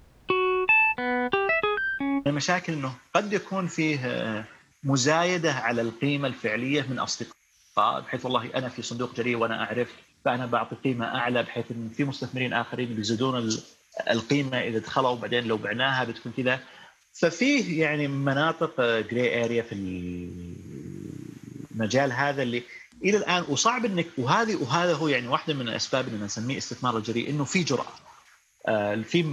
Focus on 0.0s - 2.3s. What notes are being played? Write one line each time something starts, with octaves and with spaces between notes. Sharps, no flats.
F#4
A5
B3
G4
E5
G#4
G6
C#4